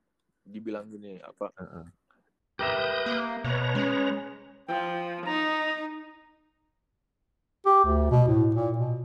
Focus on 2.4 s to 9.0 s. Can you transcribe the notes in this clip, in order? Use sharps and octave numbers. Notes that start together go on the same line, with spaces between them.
G4 A#4 B4 E5 D#6 G6
A#3
B2 B4 C#5 A#5
G#3 C#4
F3 G5
D#4 A#5
G4
D2
B2
A2
A#2
B2